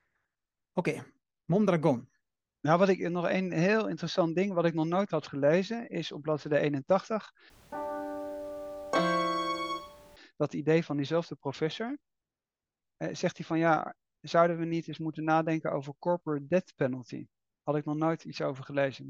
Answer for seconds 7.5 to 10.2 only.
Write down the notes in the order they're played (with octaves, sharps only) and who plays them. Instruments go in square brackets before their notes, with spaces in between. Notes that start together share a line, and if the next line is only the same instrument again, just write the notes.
[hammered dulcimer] D4 G4 D6
[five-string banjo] F3 E4 C5 [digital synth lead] C#6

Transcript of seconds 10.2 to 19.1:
dat idee van diezelfde professor. Eh, zegt hij van ja, zouden we niet eens moeten nadenken over corporate death penalty? Had ik nog nooit iets over gelezen.